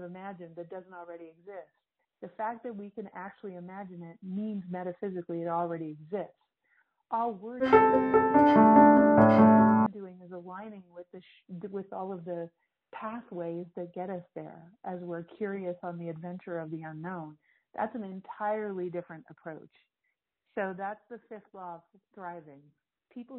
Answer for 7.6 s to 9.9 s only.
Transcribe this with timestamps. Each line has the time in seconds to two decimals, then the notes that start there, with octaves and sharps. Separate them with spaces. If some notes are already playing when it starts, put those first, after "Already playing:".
Already playing: C4
7.73 A4
7.93 C4
8.14 A4
8.34 D4
8.56 A3
8.76 D4
8.97 D4
9.17 A2
9.38 A3
9.58 A3